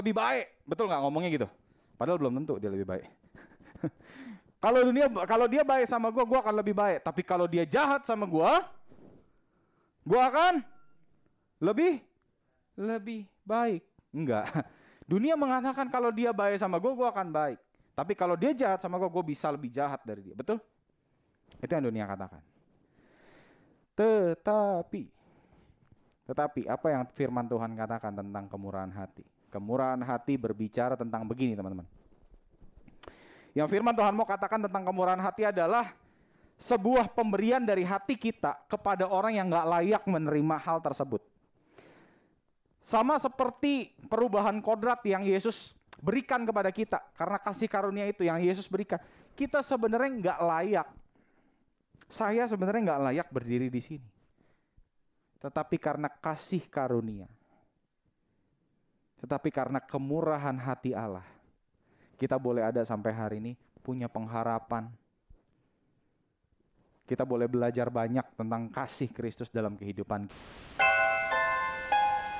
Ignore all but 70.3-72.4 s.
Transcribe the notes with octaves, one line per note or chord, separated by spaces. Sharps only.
C#5 E5 G5 C6 F#6 C7 E7
C5 A5 C6
G#5